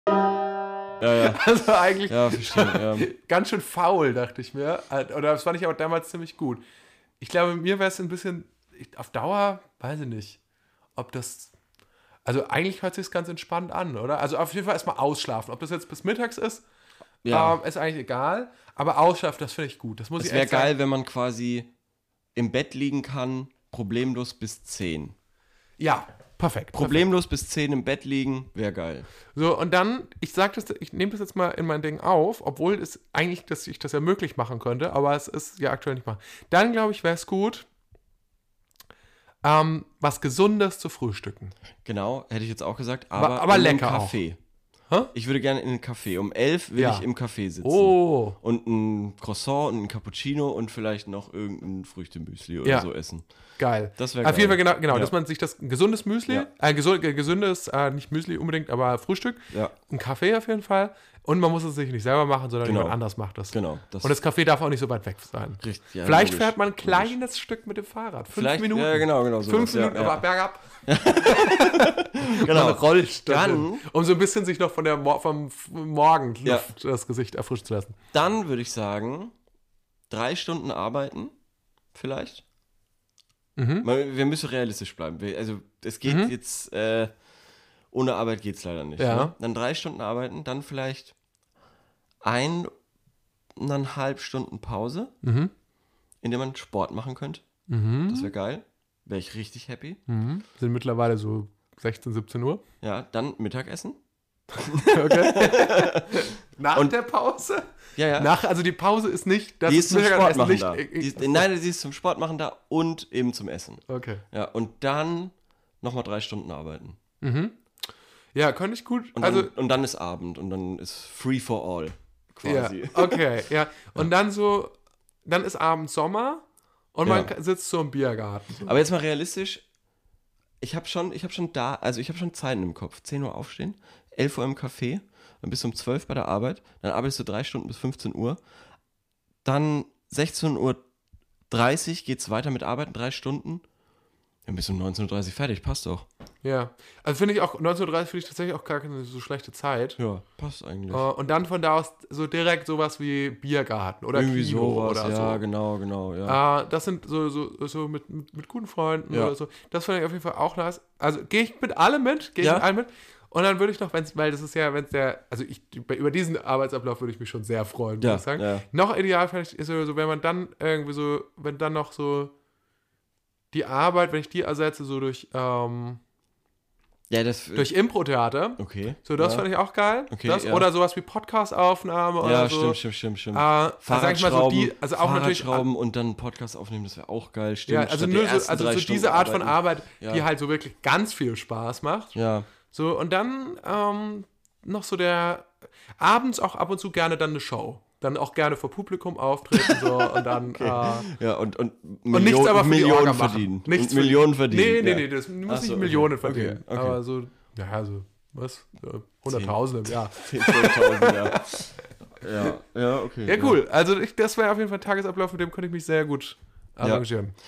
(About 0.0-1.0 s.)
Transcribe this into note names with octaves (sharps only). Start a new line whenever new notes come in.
G3 D#5 G5